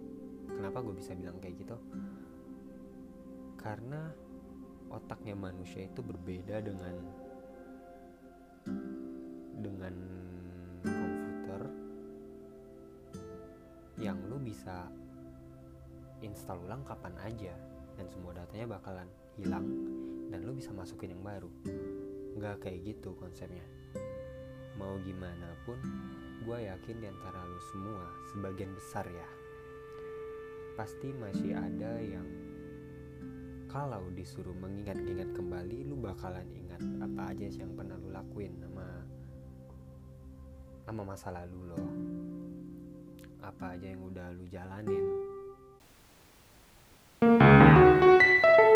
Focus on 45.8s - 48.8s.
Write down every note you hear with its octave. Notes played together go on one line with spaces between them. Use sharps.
A#3
C#2
D#2
F#4
F#4
B6
E5
A4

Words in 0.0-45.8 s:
Kenapa gue bisa bilang kayak gitu? Karena otaknya manusia itu berbeda dengan dengan komputer yang lu bisa install ulang kapan aja. Dan semua datanya bakalan hilang dan lo bisa masukin yang baru. Nggak kayak gitu konsepnya. Mau gimana pun gue yakin di antara lo semua sebagian besar ya. Pasti masih ada yang kalau disuruh mengingat-ingat kembali lu bakalan ingat apa aja sih yang pernah lu lakuin sama sama masa lalu lo. Apa aja yang udah lu jalanin.